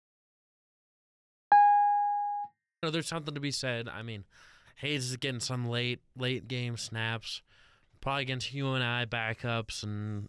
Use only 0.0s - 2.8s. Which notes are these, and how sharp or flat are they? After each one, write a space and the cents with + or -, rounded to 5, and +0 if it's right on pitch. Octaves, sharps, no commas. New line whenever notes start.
G#5 -20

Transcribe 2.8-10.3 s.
know, there's something to be said. I mean, Hayes is getting some late late game snaps, probably against UNI backups, and